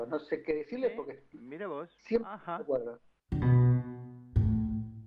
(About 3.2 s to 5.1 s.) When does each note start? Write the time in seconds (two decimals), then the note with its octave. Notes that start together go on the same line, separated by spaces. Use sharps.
3.32 D3
3.42 B2
4.36 A2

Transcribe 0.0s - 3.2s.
No sé qué decirle porque... Mira vos. Siempre Ajá. de acuerdo.